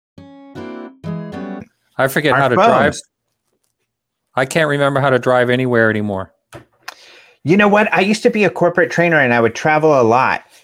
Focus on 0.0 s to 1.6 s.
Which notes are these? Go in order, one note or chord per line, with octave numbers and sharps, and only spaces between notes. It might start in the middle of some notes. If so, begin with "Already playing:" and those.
C#4
A#3 C4 D4 E4 F#4
E3 G#3 G#4
F#3 G3 A3 B3 C#4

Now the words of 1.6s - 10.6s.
I forget Our how to phones. drive. I can't remember how to drive anywhere anymore. You know what? I used to be a corporate trainer and I would travel a lot.